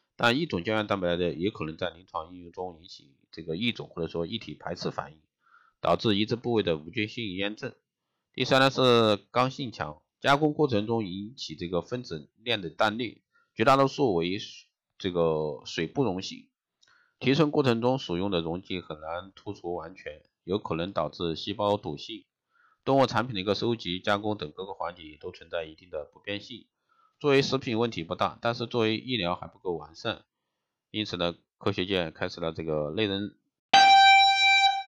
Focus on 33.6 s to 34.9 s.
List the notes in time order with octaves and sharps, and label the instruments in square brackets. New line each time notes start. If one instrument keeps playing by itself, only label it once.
[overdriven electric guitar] G5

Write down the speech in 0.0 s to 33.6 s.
但异种胶原蛋白的也可能在临床应用中引起这个异种或者说异体排斥反应，导致移植部位的无菌性炎症。第三呢是刚性强，加工过程中引起这个分子链的断裂，绝大多数为这个水不溶性。提纯过程中所用的溶剂很难突出完全，有可能导致细胞堵性。动物产品的一个收集、加工等各个环节都存在一定的不变性。作为食品问题不大，但是作为医疗还不够完善。因此呢，科学界开始了这个类人